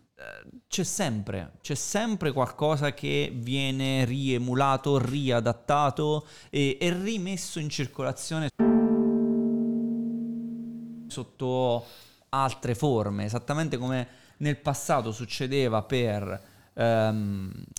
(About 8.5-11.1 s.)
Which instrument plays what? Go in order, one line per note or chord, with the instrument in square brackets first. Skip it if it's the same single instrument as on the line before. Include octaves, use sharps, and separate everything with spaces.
[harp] D#3 A3 A#3 E4 G4 A4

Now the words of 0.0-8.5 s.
eh, c'è sempre, c'è sempre qualcosa che viene riemulato, riadattato e, e, rimesso in circolazione